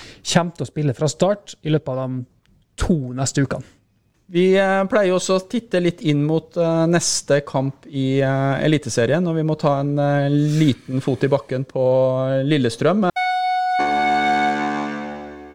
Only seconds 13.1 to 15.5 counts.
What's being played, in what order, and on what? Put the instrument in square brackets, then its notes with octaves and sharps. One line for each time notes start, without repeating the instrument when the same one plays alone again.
[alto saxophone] F#5
[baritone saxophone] D2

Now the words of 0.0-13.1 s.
kommer til å spille fra start i løpet av de to neste ukene. Vi uh, pleier også å titte litt inn mot neste kamp i Eliteserien, og vi må ta en liten fot i bakken på Lillestrøm.